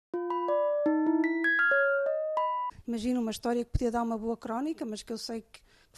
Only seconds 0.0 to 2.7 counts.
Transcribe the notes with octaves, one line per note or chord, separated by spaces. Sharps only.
F4
B5
D5
D#4
E4
B6
G#6
F6
C#5
D#5
B5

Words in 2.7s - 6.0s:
imagino uma história que podia dar uma boa crónica, mas que eu sei que, que